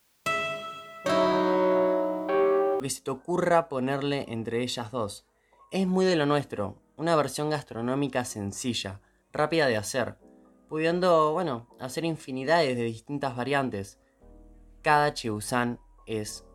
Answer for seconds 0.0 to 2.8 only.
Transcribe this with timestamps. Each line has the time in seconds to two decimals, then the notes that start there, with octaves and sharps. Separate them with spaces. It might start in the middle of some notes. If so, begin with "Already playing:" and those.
0.26 E5
1.06 F#3 D#4 E4 C#5 E5
2.29 G4 C#5 G5